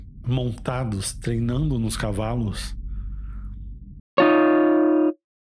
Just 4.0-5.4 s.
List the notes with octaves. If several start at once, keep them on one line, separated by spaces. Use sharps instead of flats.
D#4 F4 C#5